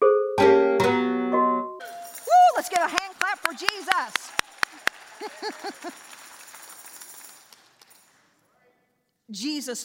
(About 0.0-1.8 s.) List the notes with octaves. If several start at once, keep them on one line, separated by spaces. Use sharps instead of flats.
G#4 A4 C5
A#3 C#4 G4 A5
F#3 B3 A#5
F#4 D#5 C#6